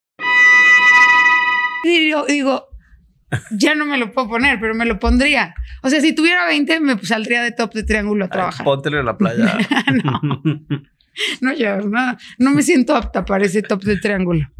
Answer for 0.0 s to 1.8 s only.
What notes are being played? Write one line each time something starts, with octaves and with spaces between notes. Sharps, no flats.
B5 D#6